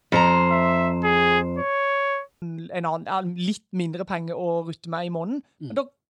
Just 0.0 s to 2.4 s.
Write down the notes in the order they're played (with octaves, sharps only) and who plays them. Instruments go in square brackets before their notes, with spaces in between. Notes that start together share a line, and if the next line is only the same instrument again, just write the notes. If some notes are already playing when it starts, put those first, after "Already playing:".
[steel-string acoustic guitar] F2 C5 A#5
[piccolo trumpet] E5
G#4
C#5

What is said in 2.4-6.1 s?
en annen, ja, litt mindre penger å rutte med i måneden. Mm. Men da